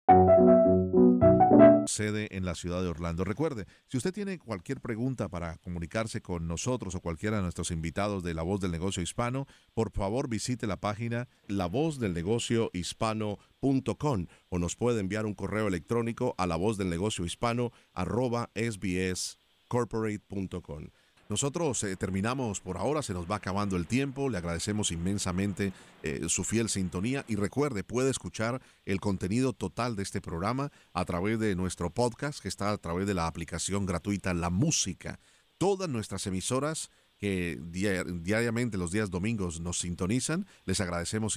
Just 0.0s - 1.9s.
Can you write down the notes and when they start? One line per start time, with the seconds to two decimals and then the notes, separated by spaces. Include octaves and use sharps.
0.09 F#2 F#5
0.28 E5
0.37 F#3 B3
0.47 E5
0.65 F#2
0.93 F#3 B3
1.21 B1 E5
1.40 F#5
1.50 B2 A3 D4
1.59 E5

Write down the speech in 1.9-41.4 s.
sede en la ciudad de Orlando. Recuerde, si usted tiene cualquier pregunta para comunicarse con nosotros o cualquiera de nuestros invitados de La Voz del Negocio Hispano, por favor visite la página lavozdelnegociohispano.com o nos puede enviar un correo electrónico a la Nosotros eh, terminamos por ahora, se nos va acabando el tiempo, le agradecemos inmensamente eh, su fiel sintonía y recuerde, puede escuchar el contenido total de este programa a través de nuestro podcast que está a través de la aplicación gratuita La Música. Todas nuestras emisoras que diariamente los días domingos nos sintonizan, les agradecemos